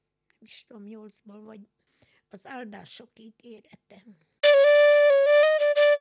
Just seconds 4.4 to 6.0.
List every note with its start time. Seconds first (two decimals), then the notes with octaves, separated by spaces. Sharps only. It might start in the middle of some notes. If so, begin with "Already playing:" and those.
4.43 D5
4.54 C#5
4.64 D5
5.10 C#5
5.26 D5
5.43 D#5
5.60 D5
5.76 D5